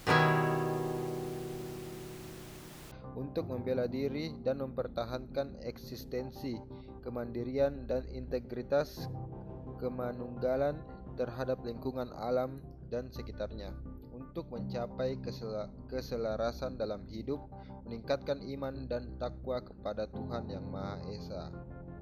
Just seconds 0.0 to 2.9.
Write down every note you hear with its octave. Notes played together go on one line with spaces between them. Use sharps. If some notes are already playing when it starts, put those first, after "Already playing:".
B2 D#3 G3 E4 C#5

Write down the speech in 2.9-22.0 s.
untuk membela diri dan mempertahankan eksistensi, kemandirian dan integritas kemanunggalan terhadap lingkungan alam dan sekitarnya untuk mencapai keselarasan dalam hidup, meningkatkan iman dan takwa kepada Tuhan Yang Maha Esa.